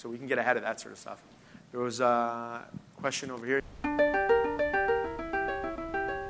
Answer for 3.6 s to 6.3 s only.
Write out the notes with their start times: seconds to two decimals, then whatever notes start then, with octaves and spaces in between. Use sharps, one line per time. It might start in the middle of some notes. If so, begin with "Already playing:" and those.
3.84 D4
3.99 D5
4.14 G4
4.29 A#4
4.44 D4
4.59 D5
4.73 G4
4.88 A#4
5.04 E4
5.19 E4
5.33 G4
5.48 C#5
5.64 E4
5.78 E4
5.94 G4
6.08 C#5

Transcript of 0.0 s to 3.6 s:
So we can get ahead of that sort of stuff. There was a question over here.